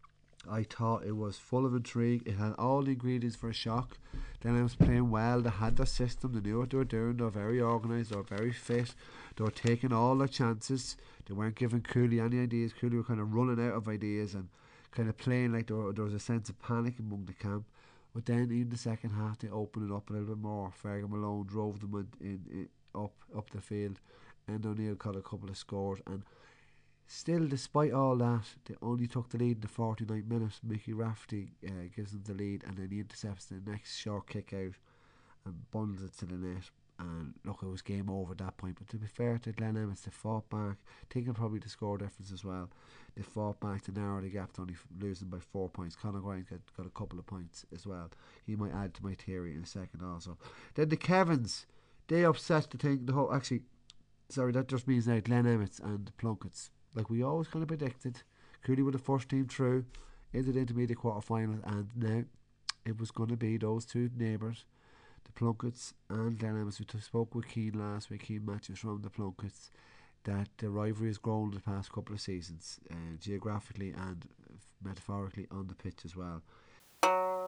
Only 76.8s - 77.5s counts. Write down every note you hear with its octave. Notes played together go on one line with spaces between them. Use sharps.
F#3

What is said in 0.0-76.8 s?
I thought it was full of intrigue. It had all the ingredients for a shock. Then I was playing well. They had their system. They knew what they were doing. They were very organised. They were very fit. They were taking all their chances. They weren't giving Cooley any ideas. Cooley were kind of running out of ideas and kind of playing like there, there was a sense of panic among the camp. But then in the second half, they opened it up a little bit more. Fergus Malone drove them in, in, in, up up the field, and O'Neill caught a couple of scores. And still, despite all that, they only took the lead in the 49 minutes. Mickey Rafferty uh, gives them the lead, and then he intercepts the next short kick out and bundles it to the net and look, it was game over at that point. But to be fair to Glen Emmets, they fought back, taking probably the score difference as well. They fought back to narrow the gap to only losing by four points. Conor Grimes got, got a couple of points as well. He might add to my theory in a second also. Then the Kevins, they upset the thing. The whole actually, sorry, that just means now Glen Emmets and Plunketts, like we always kind of predicted. Cooley with the first team through into the intermediate quarter final, and now it was going to be those two neighbours the Plunkets and Glen We spoke with Keane last week, Keane Matthews from the Plunkets, that the rivalry has grown in the past couple of seasons, uh, geographically and metaphorically on the pitch as well.